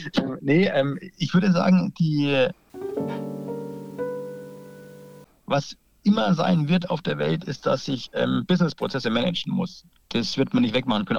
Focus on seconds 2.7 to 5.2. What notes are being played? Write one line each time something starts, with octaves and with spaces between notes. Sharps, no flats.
F#4
G4
G#4
D3 G3 A#3 C#4 A4
A#4
B4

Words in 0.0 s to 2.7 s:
Ähm, nee, ähm, ich würde sagen, die,